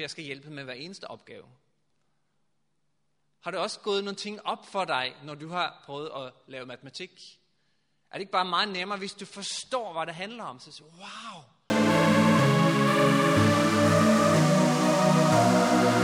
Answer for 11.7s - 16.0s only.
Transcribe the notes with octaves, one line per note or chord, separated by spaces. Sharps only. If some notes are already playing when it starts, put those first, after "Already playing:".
Already playing: G#2 E3 A3 D4 C5
C#5
C#3 E3 G#3 C#5
D5
G#2 E3 A3 D4
D#5
D#3 F#3 B3 D#4 D5
D#5
A#2 F#3 B3 D#4 F5